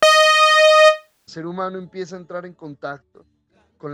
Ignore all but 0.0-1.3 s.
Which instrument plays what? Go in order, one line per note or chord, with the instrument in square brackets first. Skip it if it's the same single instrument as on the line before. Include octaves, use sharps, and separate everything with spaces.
[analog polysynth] D#5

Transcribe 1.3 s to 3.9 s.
ser humano empieza a entrar en contacto con